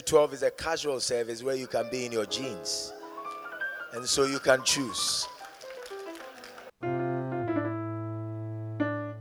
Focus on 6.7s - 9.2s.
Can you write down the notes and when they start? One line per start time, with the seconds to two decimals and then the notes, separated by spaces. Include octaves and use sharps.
6.82 C3 F4
6.99 F4
7.32 F4
7.48 A2 E4
7.56 D4
7.65 E4
8.80 D4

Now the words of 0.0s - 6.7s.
12 is a casual service where you can be in your jeans. And so you can choose.